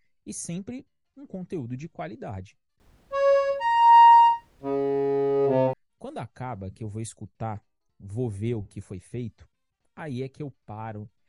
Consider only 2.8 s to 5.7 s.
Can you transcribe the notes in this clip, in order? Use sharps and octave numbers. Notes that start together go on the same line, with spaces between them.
C#5
A#5
C#3
C3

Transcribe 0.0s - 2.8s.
e sempre um conteúdo de qualidade.